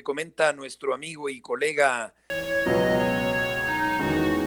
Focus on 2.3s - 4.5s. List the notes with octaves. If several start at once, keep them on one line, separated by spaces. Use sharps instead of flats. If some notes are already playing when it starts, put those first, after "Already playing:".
Already playing: E3 C#5
C#2 B2 F#3 B3 D#5
C#5
D#4
E2 D#3 G#3 C#4 F#4 G#4